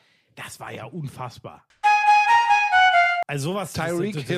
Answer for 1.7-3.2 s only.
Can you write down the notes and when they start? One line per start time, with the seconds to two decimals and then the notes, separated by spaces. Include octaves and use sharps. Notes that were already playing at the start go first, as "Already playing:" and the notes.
1.84 G#5
2.06 G#5
2.28 A#5
2.49 G#5
2.72 F#5
2.93 F5